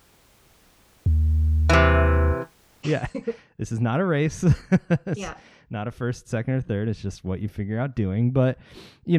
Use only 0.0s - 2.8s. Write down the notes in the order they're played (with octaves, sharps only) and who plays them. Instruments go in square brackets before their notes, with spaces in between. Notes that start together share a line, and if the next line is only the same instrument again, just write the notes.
[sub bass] D#2
[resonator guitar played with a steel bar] C3 E3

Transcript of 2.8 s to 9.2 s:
yeah, this is not a race. yeah, not a first, second, or third. It's just what you figure out doing. But you